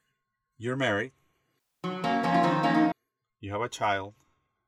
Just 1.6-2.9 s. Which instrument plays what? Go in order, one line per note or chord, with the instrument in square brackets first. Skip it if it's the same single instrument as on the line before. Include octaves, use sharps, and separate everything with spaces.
[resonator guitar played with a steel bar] F#3
F#3 A#3 C#4
F2 A#3 C#4
F4
D#3 C4 D#4
F2 A#3 C#4
D#4